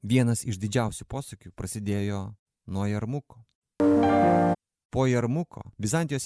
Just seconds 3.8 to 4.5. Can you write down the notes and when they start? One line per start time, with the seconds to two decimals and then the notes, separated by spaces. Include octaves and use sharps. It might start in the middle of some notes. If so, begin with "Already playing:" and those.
Already playing: G2 A#4 D5
3.96 A#3
4.03 G5
4.09 D5 F5
4.22 F3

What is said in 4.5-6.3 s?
Po Jarmuko Bizantijos